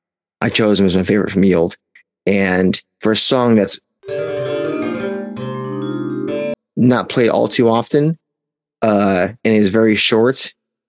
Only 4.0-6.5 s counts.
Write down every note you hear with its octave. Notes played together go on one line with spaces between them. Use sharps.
G4
D3 G#4
D#3
D3 G4
C3
D3 F4
D#4
D#3 D4
A#3
F3 G#3
F3
G3
C3
G#3
D4
D#4
F4
G4
G4
D3
A#3